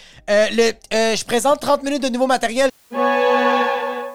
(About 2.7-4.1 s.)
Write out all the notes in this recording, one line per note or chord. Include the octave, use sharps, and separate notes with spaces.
B3 B4 C#5 G#5 A5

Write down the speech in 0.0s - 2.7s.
Euh, le, euh, je présente 30 minutes de nouveau matériel.